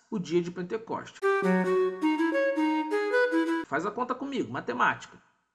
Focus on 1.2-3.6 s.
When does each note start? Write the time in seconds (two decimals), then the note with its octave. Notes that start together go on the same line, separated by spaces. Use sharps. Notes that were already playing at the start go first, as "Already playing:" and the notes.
1.22 G4
1.44 F#3
1.65 F#4
2.02 D#4
2.18 E4
2.33 C#5
2.56 D#4
2.91 G#4
3.12 B4
3.32 E4
3.47 E4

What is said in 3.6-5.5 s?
Faz a conta comigo, matemática.